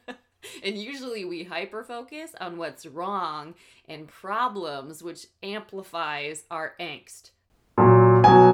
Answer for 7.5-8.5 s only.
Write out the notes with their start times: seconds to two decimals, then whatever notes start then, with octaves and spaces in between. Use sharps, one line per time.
7.78 A#2 F#3
8.24 B2 F#3 G#5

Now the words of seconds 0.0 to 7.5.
and usually we hyper focus on what's wrong and problems, which amplifies our angst,